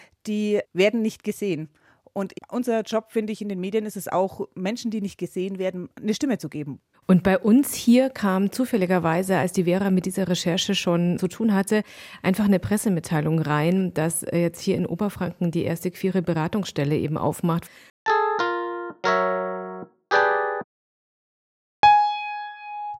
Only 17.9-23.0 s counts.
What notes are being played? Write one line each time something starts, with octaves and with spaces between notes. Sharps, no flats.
G#4 A4 A5
F4 A#4
F#3 A#4 C#5 E5
G4 G#4 B4 D5 G5 A5
G#5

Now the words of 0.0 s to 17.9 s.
die werden nicht gesehen. Und unser Job, finde ich, in den Medien ist es auch, Menschen, die nicht gesehen werden, eine Stimme zu geben. Und bei uns hier kam zufälligerweise, als die Vera mit dieser Recherche schon zu tun hatte, einfach eine Pressemitteilung rein, dass jetzt hier in Oberfranken die erste queere Beratungsstelle eben aufmacht.